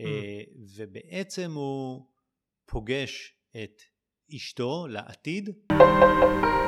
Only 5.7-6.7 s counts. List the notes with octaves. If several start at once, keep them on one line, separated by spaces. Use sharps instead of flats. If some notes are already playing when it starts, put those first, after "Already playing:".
Already playing: G2 D#3
C5
C5
C5
A#4